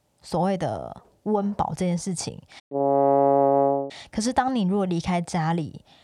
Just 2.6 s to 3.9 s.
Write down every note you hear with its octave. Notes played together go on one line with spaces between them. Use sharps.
C#3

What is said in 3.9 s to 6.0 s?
可是当你如果离开家里，